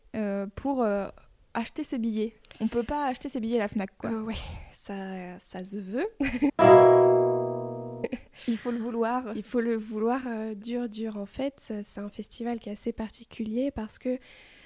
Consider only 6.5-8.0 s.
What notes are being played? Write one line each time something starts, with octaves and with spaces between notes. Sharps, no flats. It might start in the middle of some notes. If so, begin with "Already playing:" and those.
B2 A#3 E4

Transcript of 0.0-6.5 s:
euh, pour acheter ses billets. On peut pas acheter ses billets à la Fnac, quoi. Ouais, ça, ça se veut.